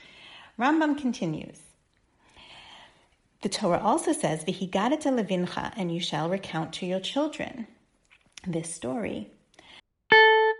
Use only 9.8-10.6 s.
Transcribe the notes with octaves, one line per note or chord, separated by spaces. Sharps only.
A4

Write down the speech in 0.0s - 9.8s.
Rambam continues. The Torah also says, Vihigadatta levincha, and you shall recount to your children this story.